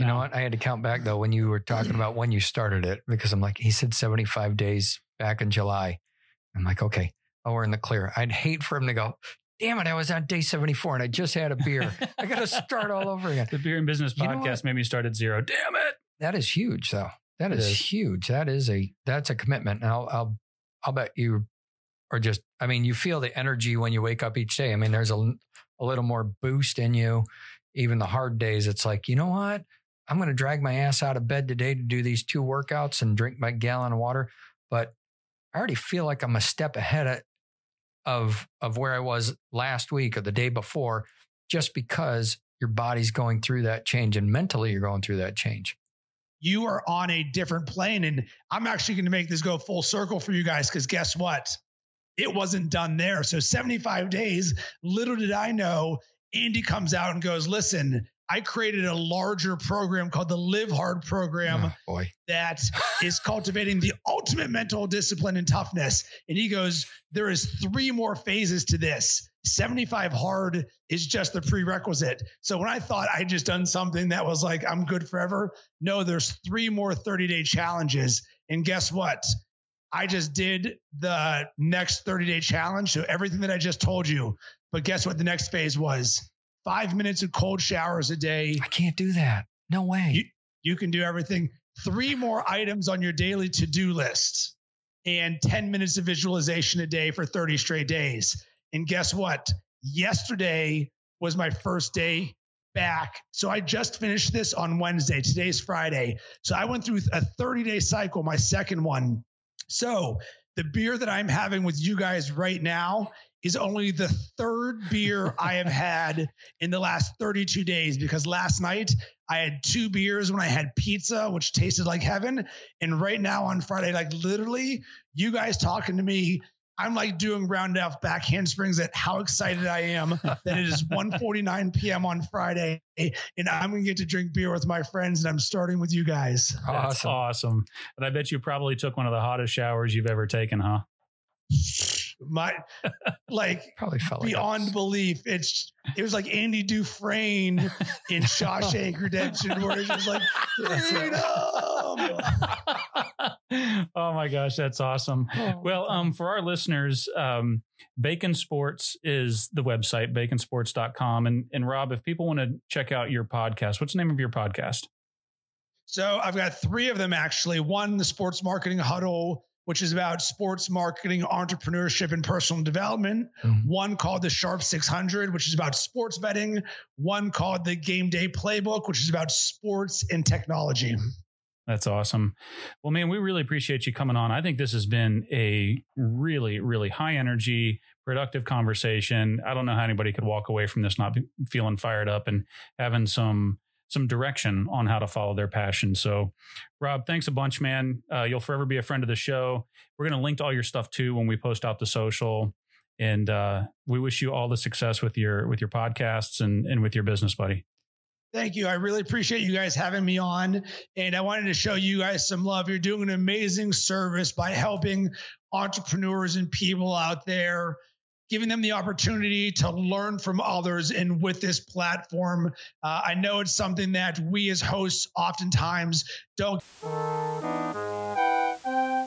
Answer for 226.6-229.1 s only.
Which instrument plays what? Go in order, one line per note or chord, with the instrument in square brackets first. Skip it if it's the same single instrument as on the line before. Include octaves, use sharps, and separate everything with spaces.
[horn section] D#3 A4
E3 B3 D4 D#4
G#2 G#3
E4 B4 F#5 G5
C4 G5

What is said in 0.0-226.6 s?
You now. know what? I had to count back though when you were talking about when you started it because I'm like, he said 75 days back in July. I'm like, okay, oh, we're in the clear. I'd hate for him to go, damn it, I was on day 74 and I just had a beer. I got to start all over again. The Beer and Business You podcast made me start at zero. Damn it. That is huge though. That is, is. huge. That is a, that's a commitment. And I'll, I'll, I'll bet you are just, I mean, you feel the energy when you wake up each day. I mean, there's a, a little more boost in you. Even the hard days, it's like, you know what? I'm going to drag my ass out of bed today to do these two workouts and drink my gallon of water. But I already feel like I'm a step ahead of, of, where I was last week or the day before, just because your body's going through that change and mentally you're going through that change. You are on a different plane. And I'm actually going to make this go full circle for you guys because guess what? It wasn't done there. So 75 days, little did I know, Andy comes out and goes, Listen, I created a larger program called the Live Hard program Oh, that is cultivating the ultimate mental discipline and toughness. And he goes, There is three more phases to this. 75 hard is just the prerequisite. So when I thought I just done something that was like, I'm good forever, no, there's three more 30 day challenges. And guess what? I just did the next 30 day challenge. So everything that I just told you. But guess what the next phase was? Five minutes of cold showers a day. I can't do that. No way. You- You can do everything. Three more items on your daily to do list and 10 minutes of visualization a day for 30 straight days. And guess what? Yesterday was my first day back. So I just finished this on Wednesday. Today's Friday. So I went through a 30 day cycle, my second one. So the beer that I'm having with you guys right now is only the third beer I have had in the last 32 days because last night I had two beers when I had pizza, which tasted like heaven. And right now on Friday, like literally, you guys talking to me, I'm like doing round off back handsprings at how excited I am that it is 1:49 p.m. on Friday, and I'm gonna get to drink beer with my friends, and I'm starting with you guys. That's awesome. awesome. And I bet you probably took one of the hottest showers you've ever taken, huh? My like Probably felt beyond that. belief. It's it was like Andy Dufresne in Shawshank Redemption, where it's just like freedom. Oh my gosh, that's awesome. Well, um, for our listeners, um, Bacon Sports is the website, baconsports.com. And, and Rob, if people want to check out your podcast, what's the name of your podcast? So I've got three of them actually. One, the Sports Marketing Huddle, which is about sports marketing, entrepreneurship, and personal development. Mhm. One called the Sharp 600, which is about sports betting. One called the Game Day Playbook, which is about sports and technology. That's awesome. Well, man, we really appreciate you coming on. I think this has been a really, really high energy, productive conversation. I don't know how anybody could walk away from this not feeling fired up and having some some direction on how to follow their passion. So, Rob, thanks a bunch, man. Uh, you'll forever be a friend of the show. We're going to link to all your stuff too when we post out the social. And uh, we wish you all the success with your with your podcasts and and with your business, buddy. Thank you. I really appreciate you guys having me on. And I wanted to show you guys some love. You're doing an amazing service by helping entrepreneurs and people out there giving them the opportunity to learn from others. And with this platform, uh, I know it's something that we as hosts oftentimes don't